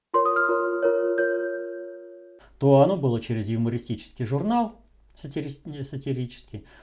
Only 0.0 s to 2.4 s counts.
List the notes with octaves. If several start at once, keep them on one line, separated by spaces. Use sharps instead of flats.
F4 A#4 C#5 C6
D#6
F6
F4 A#4 C#5
F4 A#4 C#5
F4 A#4 C#5 G6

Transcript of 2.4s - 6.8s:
то оно было через юмористический журнал, сатирический,